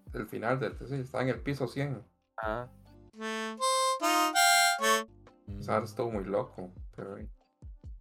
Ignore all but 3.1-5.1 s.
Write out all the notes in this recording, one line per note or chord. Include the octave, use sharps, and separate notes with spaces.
A3
C5
D#4 F4
F5 G5
A3 C#5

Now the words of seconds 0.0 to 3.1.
el final del sí, estaba en el piso 100. Ajá,